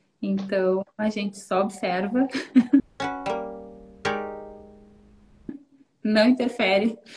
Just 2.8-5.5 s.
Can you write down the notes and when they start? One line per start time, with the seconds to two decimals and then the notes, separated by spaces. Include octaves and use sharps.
3.00 C#4 F#4 B4
3.26 G3 A#3
4.05 G#3 D#4 G4 A#4 C#5 D5